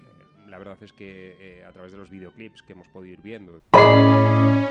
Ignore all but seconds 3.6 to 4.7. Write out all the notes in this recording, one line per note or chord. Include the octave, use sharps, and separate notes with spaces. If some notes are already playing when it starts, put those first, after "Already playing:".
A2 C#4 G#4 D5 D#5 B5 C7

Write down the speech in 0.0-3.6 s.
la verdad es que eh, a través de los videoclips que hemos podido ir viendo